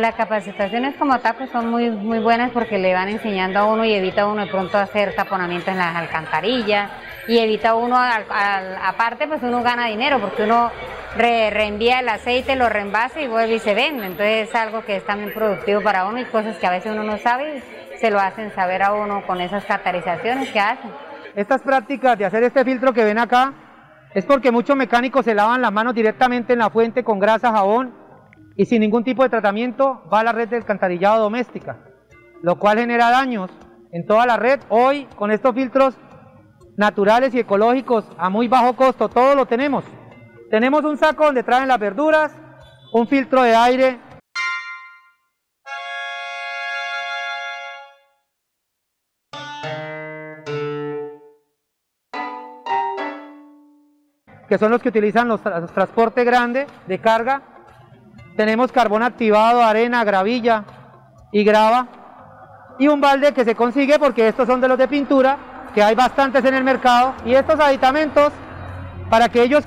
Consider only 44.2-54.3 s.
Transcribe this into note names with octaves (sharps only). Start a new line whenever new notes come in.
C6 D6 F6 A#6 C7
C#5 F5 G#5
D4
D#3
D3
B3 D4
G4 A#5
D4 C#5 E5